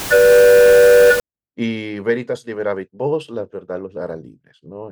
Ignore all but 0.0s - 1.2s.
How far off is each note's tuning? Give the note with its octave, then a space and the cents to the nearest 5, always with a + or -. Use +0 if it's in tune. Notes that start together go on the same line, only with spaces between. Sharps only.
B4 -25 D5 +0